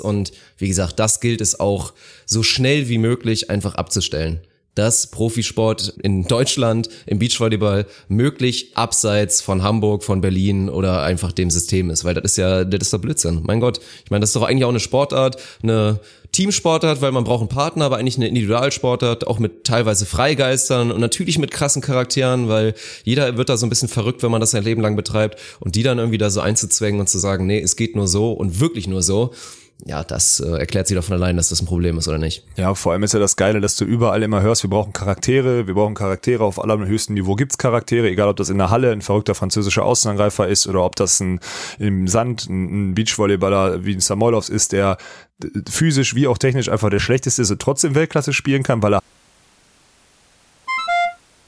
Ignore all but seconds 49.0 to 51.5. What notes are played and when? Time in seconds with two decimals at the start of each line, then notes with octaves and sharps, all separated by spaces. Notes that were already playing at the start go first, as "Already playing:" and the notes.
50.68 C6
50.78 E6
50.88 F5